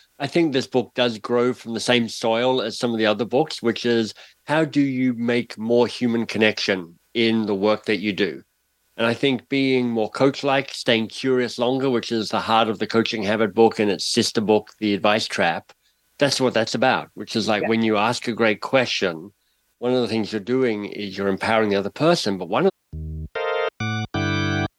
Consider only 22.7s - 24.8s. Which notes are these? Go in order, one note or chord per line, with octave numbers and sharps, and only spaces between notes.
D#2
A4 A#4 C5 D#5 F5
A2 F#5 D6
G2 D3 E4 F#5 G5 D6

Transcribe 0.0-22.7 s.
I think this book does grow from the same soil as some of the other books, which is how do you make more human connection in the work that you do? And I think being more coach like, staying curious longer, which is the heart of the coaching habit book and its sister book, The Advice Trap, that's what that's about, which is like yeah. when you ask a great question, one of the things you're doing is you're empowering the other person, but one of